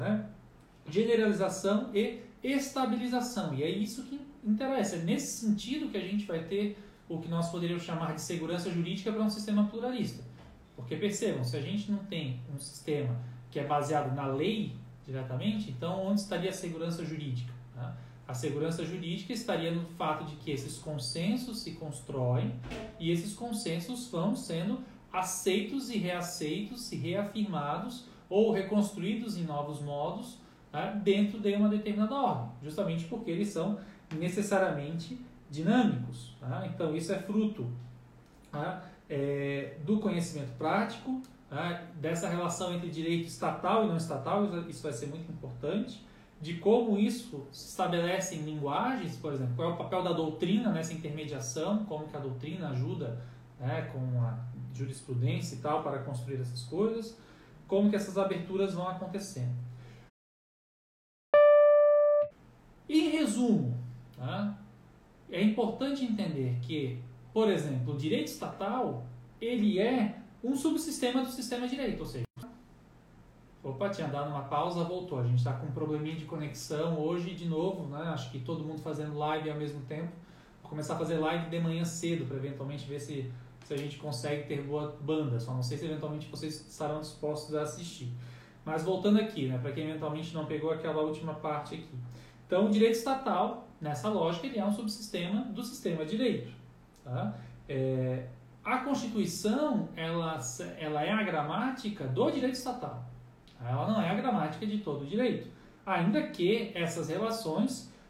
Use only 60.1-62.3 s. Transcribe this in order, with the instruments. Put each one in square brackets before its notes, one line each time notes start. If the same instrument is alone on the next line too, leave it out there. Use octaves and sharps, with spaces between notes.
[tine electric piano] D5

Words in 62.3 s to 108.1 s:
Em resumo, né, é importante entender que, por exemplo, o direito estatal ele é um subsistema do sistema de direito, ou seja, Opa, tinha dado uma pausa, voltou. A gente está com um probleminha de conexão hoje de novo, né? Acho que todo mundo fazendo live ao mesmo tempo. Vou começar a fazer live de manhã cedo para eventualmente ver se, se a gente consegue ter boa banda. Só não sei se eventualmente vocês estarão dispostos a assistir. Mas voltando aqui, né? Para quem eventualmente não pegou aquela última parte aqui. Então, o direito estatal, nessa lógica, ele é um subsistema do sistema de direito. Tá? É, a Constituição, ela, ela é a gramática do direito estatal. Ela não é a gramática de todo o direito. Ainda que essas relações